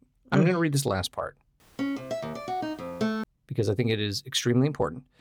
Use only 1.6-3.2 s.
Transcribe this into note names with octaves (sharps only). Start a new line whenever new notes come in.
C#4
C3
E5
D#2
D5
F#4
D#4
F2
A3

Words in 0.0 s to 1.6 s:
I'm going to read this last part